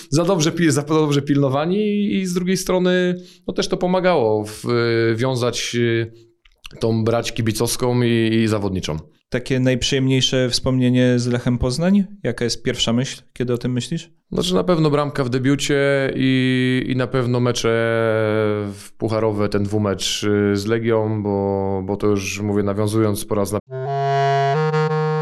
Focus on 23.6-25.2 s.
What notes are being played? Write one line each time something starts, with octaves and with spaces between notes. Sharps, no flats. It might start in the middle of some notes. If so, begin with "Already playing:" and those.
C3
C#3
D#3
D#3
D#3